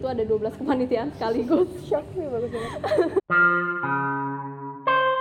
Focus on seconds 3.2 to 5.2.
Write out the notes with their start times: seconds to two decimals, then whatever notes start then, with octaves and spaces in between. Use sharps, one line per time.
3.30 F3
3.83 C#3
4.87 C5